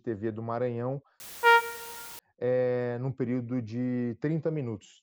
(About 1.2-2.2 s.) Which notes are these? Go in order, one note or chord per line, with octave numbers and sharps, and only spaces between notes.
A#4